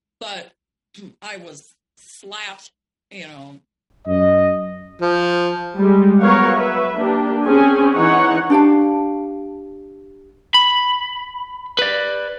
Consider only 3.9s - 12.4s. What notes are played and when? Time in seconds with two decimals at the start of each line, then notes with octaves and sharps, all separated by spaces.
4.07 F#2 D#5
5.01 F3
5.78 G3 G#3
6.21 F#3 B3 A#4 C#5 F5 F#5
6.54 B4 E5
6.96 A#3 D4 G4
7.45 C4 C#4 G#4 G#5
7.93 E3 D#4 C#5 F#5
8.50 D4 G4 F5 A5
10.54 B5
11.79 B4 D5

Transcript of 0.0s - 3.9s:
But I was slapped, you know,